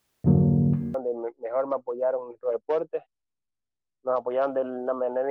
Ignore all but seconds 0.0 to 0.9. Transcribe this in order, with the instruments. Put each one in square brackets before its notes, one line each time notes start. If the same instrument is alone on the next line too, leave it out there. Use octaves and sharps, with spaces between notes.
[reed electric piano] F2 G#2 D3 F#3 A#3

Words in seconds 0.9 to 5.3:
donde mejor me apoyaron en nuestro deporte nos apoyaron de una manera